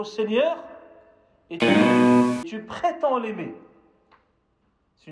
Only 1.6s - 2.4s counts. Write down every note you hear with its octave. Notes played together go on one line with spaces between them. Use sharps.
A#2
G2
G#2
B2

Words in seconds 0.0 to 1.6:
Seigneur et